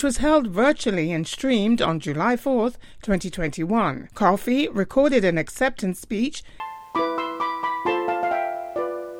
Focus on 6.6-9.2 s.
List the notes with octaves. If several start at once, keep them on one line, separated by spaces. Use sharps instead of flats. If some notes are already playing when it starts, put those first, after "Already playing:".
Already playing: A5 C6
E4 B4 B5 D6
C6 E6
B5 D6
B5 D6
F4 A4 C5 A5 C6
F5 A5
F5
E5 G5
F4 B4 D5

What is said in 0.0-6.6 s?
was held virtually and streamed on July 4th, 2021. Koffee recorded an acceptance speech